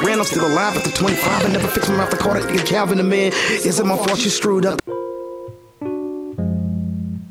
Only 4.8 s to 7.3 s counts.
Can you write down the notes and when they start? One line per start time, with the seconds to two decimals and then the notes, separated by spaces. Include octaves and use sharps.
4.87 F4 A#4 C5 B5
5.82 D4 F#4
6.38 F#2 F3 G#3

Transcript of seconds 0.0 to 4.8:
ran. I'm still alive after 25. I never fixed my mouth. Caught it nigga Calvin the man. Is it my fault you screwed up?